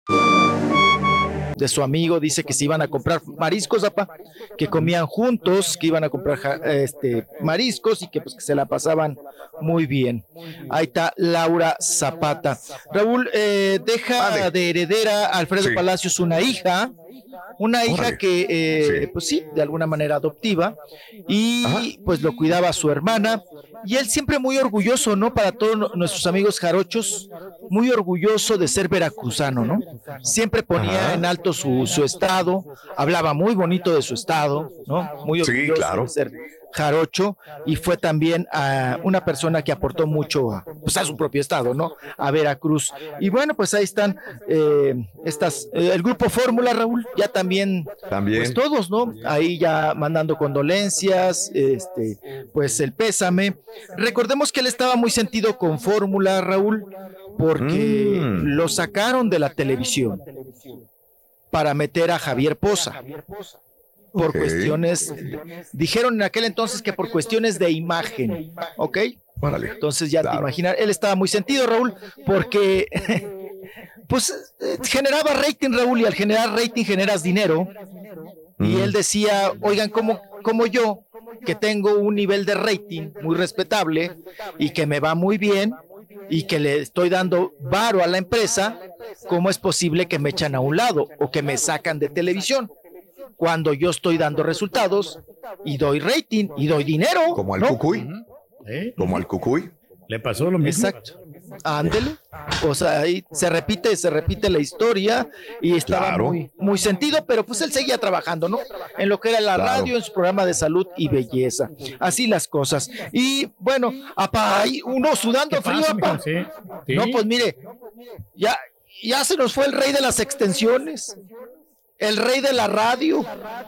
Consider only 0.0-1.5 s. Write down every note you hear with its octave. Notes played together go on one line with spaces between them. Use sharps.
G#2 D#3 F#3 A#3 D4 D6
D#2 D3 G3 C#6
C#6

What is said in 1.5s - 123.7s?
De su amigo, dice que se iban a comprar mariscos, apa, que comían juntos, que iban a comprar ja- este mariscos y que pues que se la pasaban muy bien. Ahí está Laura Zapata. Raúl eh, deja de heredera a Alfredo Sí. Palacios una hija, una hija Órale. que eh, Sí. pues sí, de alguna manera adoptiva y Ajá. pues lo cuidaba su hermana y él siempre muy orgulloso, ¿no? Para todos nuestros amigos jarochos, muy orgulloso de ser veracruzano, ¿no? Siempre ponía Ajá. en alto su, su estado, hablaba muy bonito de su estado, ¿no? Muy Sí, orgulloso claro. de ser Jarocho y fue también a una persona que aportó mucho a, pues, a su propio estado, ¿no? A Veracruz. Y bueno, pues ahí están eh, estas, eh, el grupo Fórmula, Raúl, ya también, También. pues todos, ¿no? Ahí ya mandando condolencias, este, pues el pésame. Recordemos que él estaba muy sentido con Fórmula, Raúl, porque Mm. lo sacaron de la televisión para meter a Javier Poza por cuestiones, dijeron en aquel entonces que por cuestiones de imagen, ¿ok? Entonces ya te Claro. imaginas, él estaba muy sentido, Raúl, porque pues eh, generaba rating, Raúl, y al generar rating generas dinero. Y él decía, oigan, como, como yo, que tengo un nivel de rating muy respetable y que me va muy bien y que le estoy dando varo a la empresa, ¿cómo es posible que me echan a un lado o que me sacan de televisión? Cuando yo estoy dando resultados y doy rating y doy dinero. Como al ¿no? cucuy. Como al cucuy. Le pasó lo mismo. Exacto. Ándele. O sea, ahí se repite, se repite la historia y estaba Claro. muy, muy sentido, pero pues él seguía trabajando, ¿no? En lo que era la Claro. radio, en su programa de salud y belleza. Así las cosas. Y bueno, apa, ahí uno sudando ¿Qué frío, pasa, apa. mijo? Sí, sí. No, pues mire, ya, ya se nos fue el rey de las extensiones. El rey de la radio.